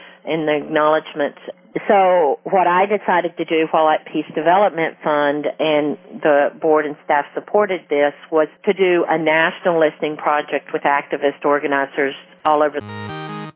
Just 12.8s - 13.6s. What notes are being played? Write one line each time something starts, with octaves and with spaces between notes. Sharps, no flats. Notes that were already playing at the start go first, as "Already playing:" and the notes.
Already playing: G#2
A#4
D#3 G4
G#3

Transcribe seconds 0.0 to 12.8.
in the acknowledgments. So what I decided to do while at Peace Development Fund and the board and staff supported this was to do a national listening project with activist organizers all over